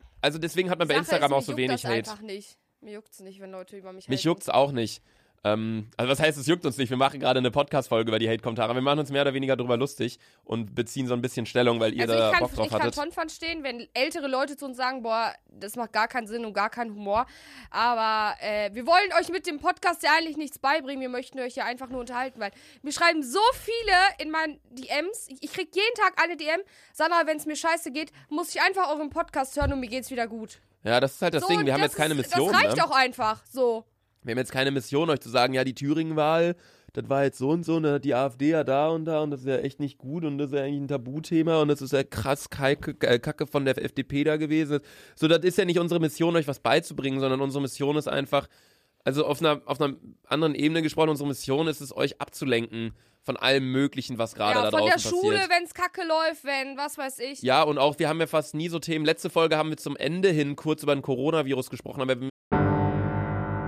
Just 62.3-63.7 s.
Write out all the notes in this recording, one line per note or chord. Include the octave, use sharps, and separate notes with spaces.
G#1 G2 D3